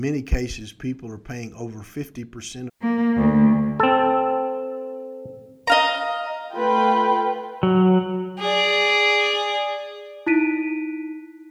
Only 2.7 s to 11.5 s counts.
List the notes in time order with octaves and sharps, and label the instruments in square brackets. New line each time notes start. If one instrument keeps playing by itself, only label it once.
[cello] A#3
D2
[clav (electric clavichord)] C4 A4
[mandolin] D#5 F5 A#5
[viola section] A3 F4 B4 G5
[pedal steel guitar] F#3
[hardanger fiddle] G#4 D5
[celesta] D#4 E4 F#6 B6 D7 D#7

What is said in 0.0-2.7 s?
many cases people are paying over 50%